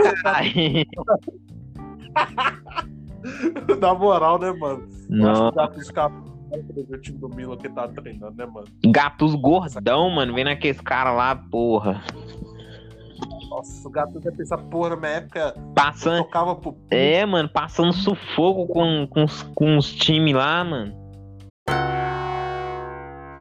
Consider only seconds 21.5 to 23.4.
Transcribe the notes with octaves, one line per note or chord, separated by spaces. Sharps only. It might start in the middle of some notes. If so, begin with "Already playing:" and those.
C#2 F#4 A4 D#5 F#5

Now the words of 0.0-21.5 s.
caralho? Na moral, né, mano? Não. acho que o Gattuso ficava o time do Milan que tá treinando, né, mano? Gattuso gordão, mano, vendo aqueles caras lá, porra. Nossa, o Gattuso deve pensar, porra, na minha época Passando. tocava pro. É, mano, passando sufoco com, com, os- com os times lá, mano.